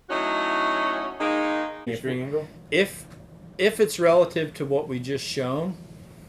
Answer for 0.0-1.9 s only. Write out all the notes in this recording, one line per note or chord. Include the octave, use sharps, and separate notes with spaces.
F#3 A3 C#4 D#4 E4 F#4
D#3 G#3 A#3 D#4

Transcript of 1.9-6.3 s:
Your If, string angle. if if it's relative to what we just shown,